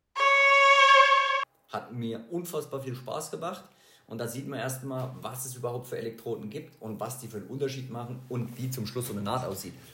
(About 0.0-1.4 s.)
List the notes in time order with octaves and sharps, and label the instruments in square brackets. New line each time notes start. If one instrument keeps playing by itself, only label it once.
[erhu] C#5